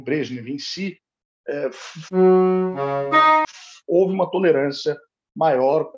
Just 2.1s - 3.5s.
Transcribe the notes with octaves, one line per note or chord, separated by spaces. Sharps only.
F#3
C#3
D#4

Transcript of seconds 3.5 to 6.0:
houve uma tolerância maior